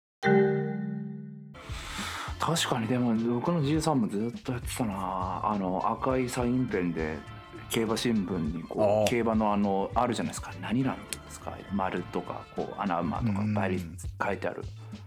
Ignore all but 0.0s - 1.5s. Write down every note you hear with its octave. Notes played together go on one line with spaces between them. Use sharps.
D3 F#3 G#3 G4 A#4 G5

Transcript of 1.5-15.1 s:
確かにでも僕のじいさんもずっとやってたな。あの赤いサインペンで競馬新聞にこう競馬のあのあるじゃないですか。何なんていうんですか。丸とかこう穴馬とかうん。倍率書いてある。